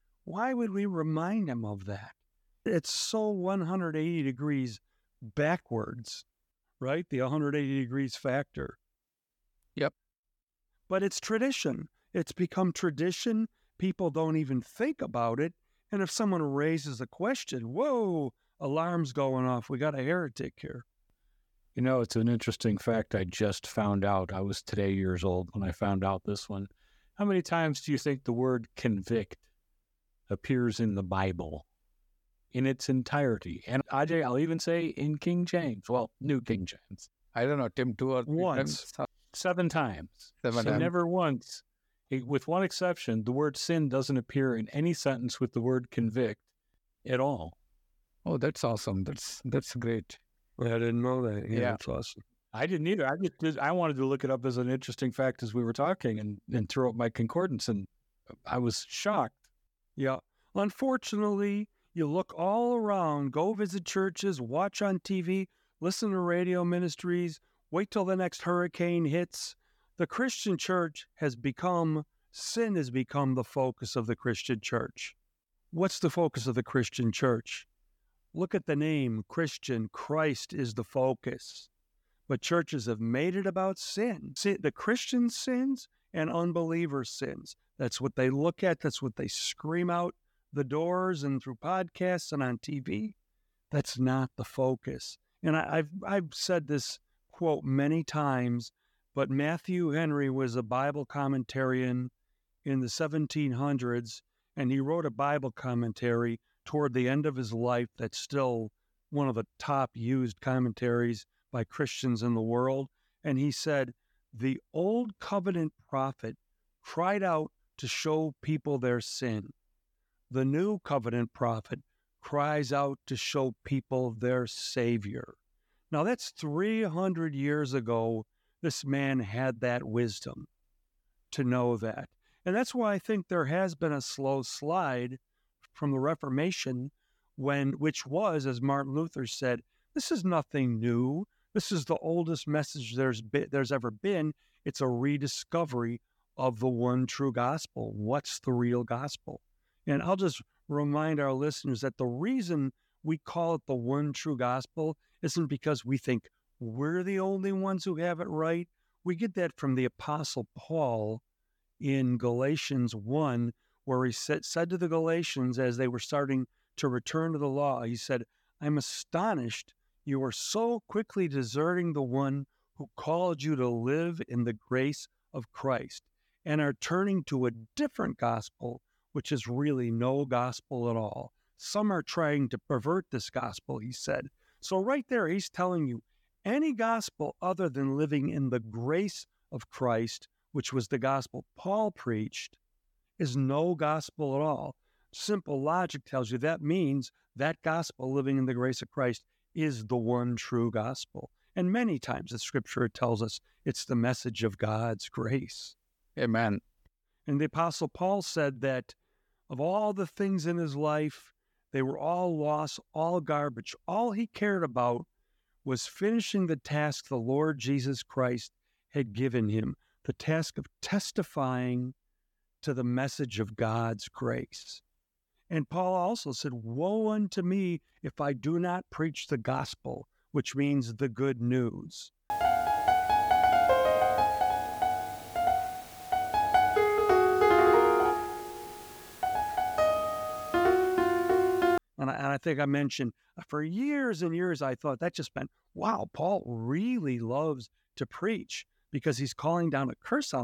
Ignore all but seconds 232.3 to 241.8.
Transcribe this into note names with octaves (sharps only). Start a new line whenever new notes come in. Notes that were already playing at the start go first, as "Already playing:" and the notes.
Already playing: G#5
F5
F#5
G#5
F#5
G#5
F#5
F#5
F5
C5
D#5
F#5
G#5
F#5
G#5
F#5
F5
F#5
F#5
G#5
F#5
G#4
G#4
F#4
G#4
F4
F#4
G#4
A#4
F#5
G#5
F#5
G#5
F#5
D#5
F4
F#4
F4
F#4
F4